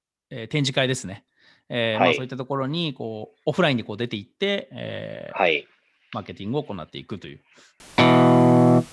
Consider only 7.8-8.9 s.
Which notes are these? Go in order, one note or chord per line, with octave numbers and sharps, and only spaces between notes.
B2 E3